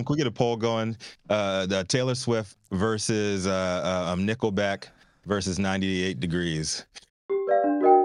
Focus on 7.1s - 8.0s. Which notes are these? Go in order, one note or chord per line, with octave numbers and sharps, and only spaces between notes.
G4
B4 D5 F5
D4
F#4 A#4 D#5 G5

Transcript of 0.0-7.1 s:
Can we get a poll going? Uh, the Taylor Swift versus uh, uh, um, Nickelback versus 98 Degrees.